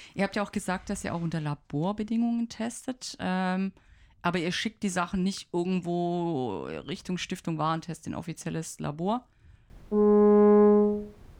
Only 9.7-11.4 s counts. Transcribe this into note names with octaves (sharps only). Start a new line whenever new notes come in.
G#3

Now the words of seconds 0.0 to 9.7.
Ihr habt ja auch gesagt, dass ihr auch unter Laborbedingungen testet. Ähm, aber ihr schickt die Sachen nicht irgendwo Richtung Stiftung Warentest in offizielles Labor?